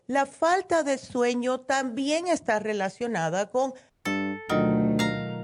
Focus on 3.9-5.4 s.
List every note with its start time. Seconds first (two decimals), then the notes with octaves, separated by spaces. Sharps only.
4.05 G2 A4
4.49 D2 B2 D#3 F#3 A3 F4
4.99 F5 A#5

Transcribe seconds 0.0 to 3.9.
La falta de sueño también está relacionada con